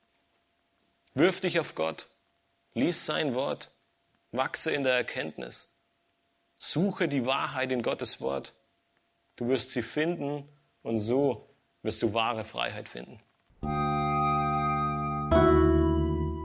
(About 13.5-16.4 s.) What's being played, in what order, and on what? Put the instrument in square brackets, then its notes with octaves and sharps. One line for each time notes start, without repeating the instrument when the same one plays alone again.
[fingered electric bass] D2 [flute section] F5 G5 D#6
[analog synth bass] D#2 [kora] E4 F#4 [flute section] B5